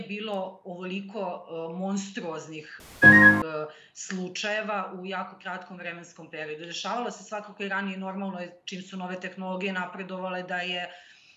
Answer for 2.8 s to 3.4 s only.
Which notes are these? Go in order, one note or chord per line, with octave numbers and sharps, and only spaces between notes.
G#1 G#2 D#3 G#6
A#6
G#6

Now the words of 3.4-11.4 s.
e, slučajeva u jako kratkom vremenskom periodu. Dešavalo se svakako i ranije normalno čim su nove tehnologije napredovale da je e,